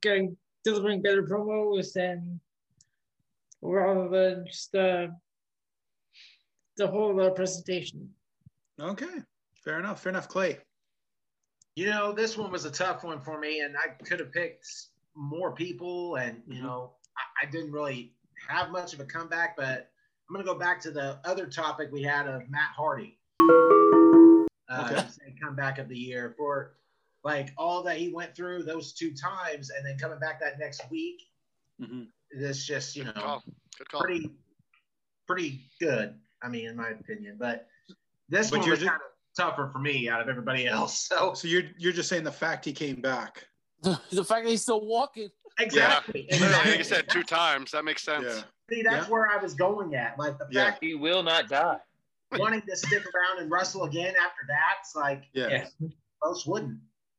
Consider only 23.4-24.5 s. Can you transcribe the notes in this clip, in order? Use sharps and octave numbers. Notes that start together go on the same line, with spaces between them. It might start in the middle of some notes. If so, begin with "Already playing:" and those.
Already playing: E4 C#6
B4
G#4
E4
E4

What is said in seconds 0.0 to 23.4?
delivering better promos and overall the just uh, the whole uh, presentation. Okay, fair enough. Fair enough, Clay. You know, this one was a tough one for me, and I could have picked more people, and you mm-hmm. know, I, I, didn't really have much of a comeback, but I'm going to go back to the other topic we had of Matt Hardy,